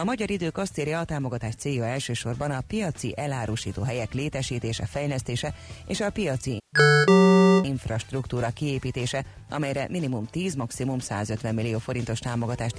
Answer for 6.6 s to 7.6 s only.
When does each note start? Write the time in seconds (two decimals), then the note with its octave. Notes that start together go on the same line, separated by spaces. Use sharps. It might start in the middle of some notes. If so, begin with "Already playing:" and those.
6.75 D3 A4 F#6 G#6
7.08 F#3 G4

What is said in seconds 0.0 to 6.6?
magyar idők azt írja, a támogatás célja elsősorban a piaci elárusító helyek létesítése, fejlesztése és a piaci